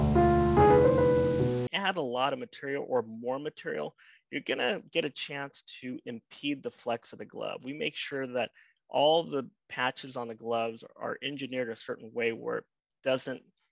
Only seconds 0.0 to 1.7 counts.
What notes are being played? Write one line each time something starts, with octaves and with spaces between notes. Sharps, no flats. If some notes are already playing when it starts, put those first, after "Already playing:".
Already playing: E1 D2 D3
F4
F1 E2 D3 G#4
B4
C5
B4
B2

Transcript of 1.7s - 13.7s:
add a lot of material or more material, you're gonna get a chance to impede the flex of the glove. We make sure that all the patches on the gloves are engineered a certain way where it doesn't,